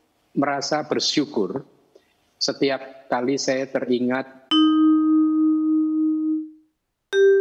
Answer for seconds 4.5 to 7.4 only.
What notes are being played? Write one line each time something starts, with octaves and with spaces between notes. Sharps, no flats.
D#4
G4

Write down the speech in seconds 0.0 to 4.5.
merasa bersyukur setiap kali saya teringat